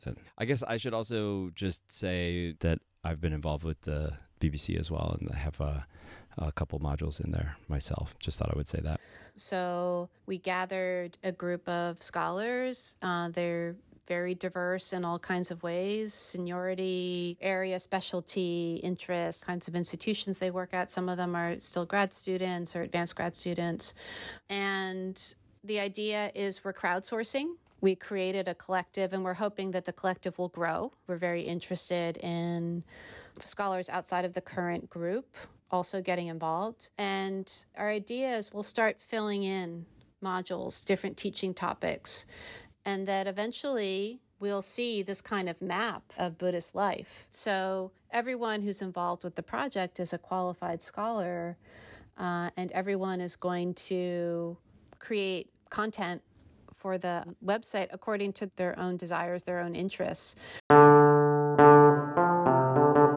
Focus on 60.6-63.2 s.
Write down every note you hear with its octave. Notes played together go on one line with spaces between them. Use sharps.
D3
D3
F3
C3
D3
D3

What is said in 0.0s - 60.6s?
And I guess I should also just say that I've been involved with the BBC as well, and I have a, a couple modules in there myself. Just thought I would say that. So we gathered a group of scholars. Uh, they're very diverse in all kinds of ways seniority, area, specialty, interests, kinds of institutions they work at. Some of them are still grad students or advanced grad students. And the idea is we're crowdsourcing. We created a collective and we're hoping that the collective will grow. We're very interested in scholars outside of the current group also getting involved. And our idea is we'll start filling in modules, different teaching topics and that eventually we'll see this kind of map of Buddhist life. So, everyone who's involved with the project is a qualified scholar, uh, and everyone is going to create content for the website according to their own desires, their own interests.